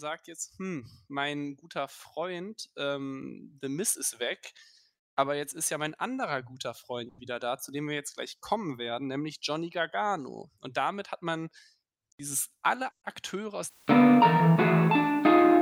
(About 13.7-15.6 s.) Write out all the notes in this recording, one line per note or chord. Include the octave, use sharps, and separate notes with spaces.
D3 A#3 B3
E3 A4 A#4 A#5
E3
E3 A3 F#4 G#4
D4 A5
D#4 F4 G#4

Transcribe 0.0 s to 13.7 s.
sagt jetzt: „Hm, mein guter Freund, ähm, The Miz ist weg, aber jetzt ist ja mein anderer guter Freund wieder da, zu dem wir jetzt gleich kommen werden, nämlich Johnny Gargano.“ Und damit hat man dieses alle Akteure aus